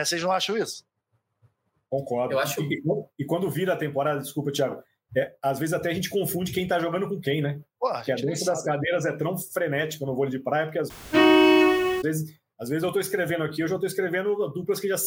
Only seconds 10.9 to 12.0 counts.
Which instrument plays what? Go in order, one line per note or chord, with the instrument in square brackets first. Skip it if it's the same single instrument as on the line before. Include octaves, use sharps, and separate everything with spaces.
[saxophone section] D#4 [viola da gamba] F#4